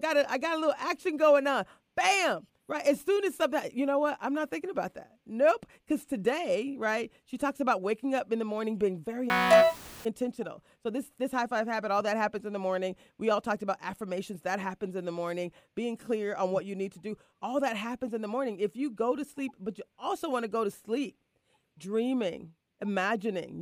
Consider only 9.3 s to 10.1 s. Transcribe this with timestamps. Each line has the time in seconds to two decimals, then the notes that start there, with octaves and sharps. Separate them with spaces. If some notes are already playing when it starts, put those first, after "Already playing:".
Already playing: F#3 B3
9.51 E5 B5